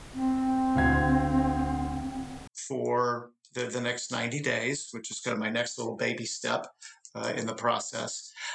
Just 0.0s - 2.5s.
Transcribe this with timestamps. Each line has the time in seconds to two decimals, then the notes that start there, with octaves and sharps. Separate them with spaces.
0.14 C4
0.75 D2 F5 G#6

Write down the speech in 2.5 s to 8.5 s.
for the, the next 90 days, which is kind of my next little baby step uh, in the process.